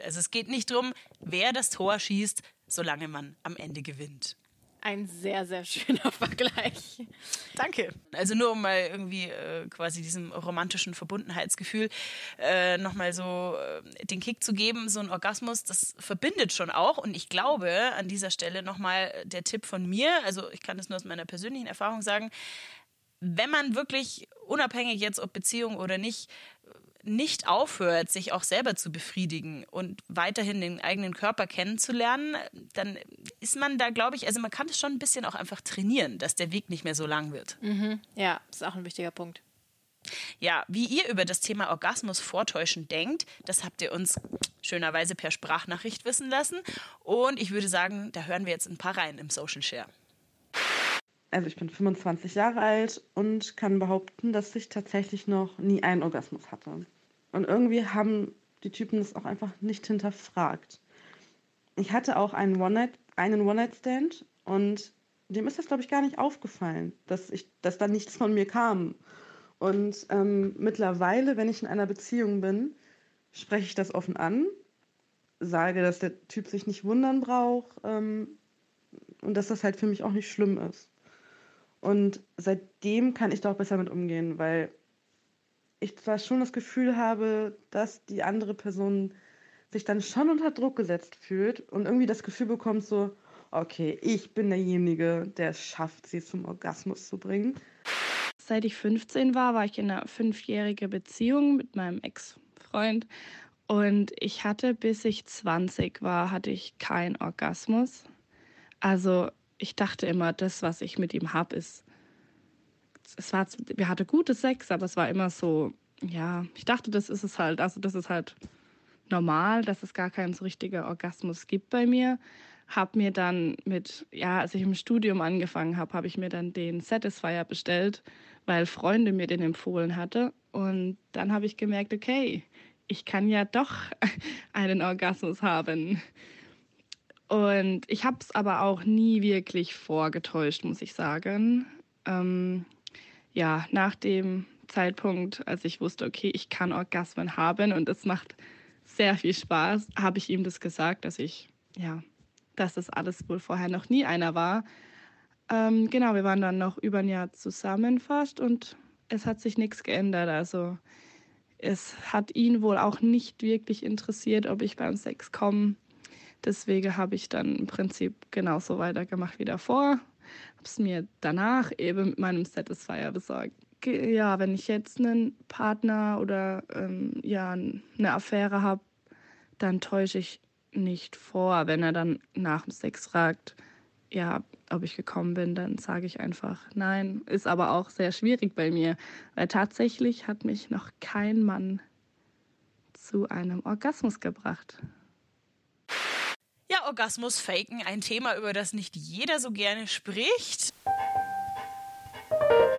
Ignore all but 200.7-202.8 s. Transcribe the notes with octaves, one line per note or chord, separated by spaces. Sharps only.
G5
G5
D#5
D5
A#4
C5